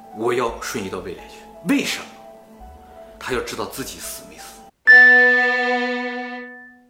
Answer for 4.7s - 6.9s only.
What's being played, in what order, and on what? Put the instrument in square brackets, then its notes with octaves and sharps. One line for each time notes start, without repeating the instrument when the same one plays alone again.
[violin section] B3 [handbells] A6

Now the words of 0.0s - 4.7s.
我要瞬移到未来去。为什么？他要知道自己死没死。